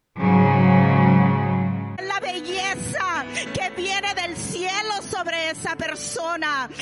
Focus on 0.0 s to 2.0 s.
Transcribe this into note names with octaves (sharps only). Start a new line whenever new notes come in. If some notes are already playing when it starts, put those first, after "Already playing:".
G#2 C#3 F#3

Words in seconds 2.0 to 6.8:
es la belleza que viene del cielo sobre esa persona.